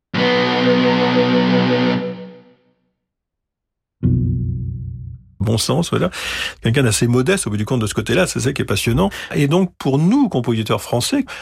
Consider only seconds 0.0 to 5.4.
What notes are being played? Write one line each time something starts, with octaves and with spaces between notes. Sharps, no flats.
B1 B3
F#1 B1 F2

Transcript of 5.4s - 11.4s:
bon sens, voilà. Quelqu'un d'assez modeste au bout du compte de ce côté-là. C'est ça qui est passionnant. Et donc, pour nous, compositeurs français,